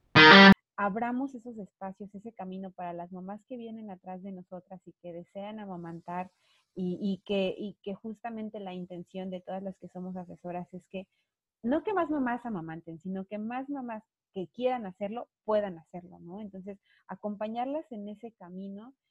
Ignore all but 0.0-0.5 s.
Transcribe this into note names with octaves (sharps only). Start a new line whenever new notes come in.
D#3
G3